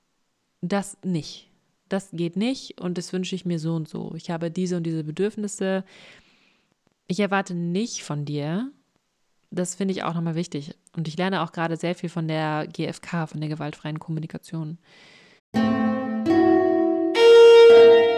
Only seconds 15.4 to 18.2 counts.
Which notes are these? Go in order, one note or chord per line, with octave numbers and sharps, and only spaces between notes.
A3 C4
E4 F#4
A#4
E5 F5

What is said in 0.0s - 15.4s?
das nicht. Das geht nicht und das wünsche ich mir so und so. Ich habe diese und diese Bedürfnisse. Ich erwarte nicht von dir. Das finde ich auch nochmal wichtig. Und ich lerne auch gerade sehr viel von der GFK, von der gewaltfreien Kommunikation,